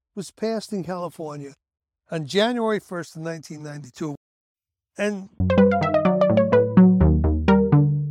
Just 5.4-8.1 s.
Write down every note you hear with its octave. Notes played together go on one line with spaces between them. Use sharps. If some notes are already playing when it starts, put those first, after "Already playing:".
Already playing: F#2
C5
G3 B4
F5
D#3 E5
D#5
F#3 D5
D5
A2
C#5
A2 B4
F#3
D#2
D#2
G3 A#4
D3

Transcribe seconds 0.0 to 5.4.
was passed in California on January 1st of 1992. And